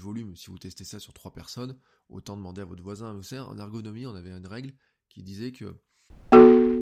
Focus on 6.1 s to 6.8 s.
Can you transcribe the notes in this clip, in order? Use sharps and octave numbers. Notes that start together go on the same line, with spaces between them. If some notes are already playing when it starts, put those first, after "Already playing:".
B3 F#4 A4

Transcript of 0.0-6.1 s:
volume. Si vous testez ça sur trois personnes, autant demander à votre voisin. Vous savez, en ergonomie, on avait une règle qui disait que